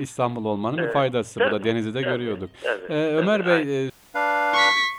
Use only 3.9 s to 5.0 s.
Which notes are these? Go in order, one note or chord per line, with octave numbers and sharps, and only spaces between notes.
D4 B4 F5
C#6 B6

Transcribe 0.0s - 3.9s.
İstanbul olmanın evet. bir faydası tabii, bu da denizi de tabii, görüyorduk. Tabii, ee, Ömer tabii, Bey aynen.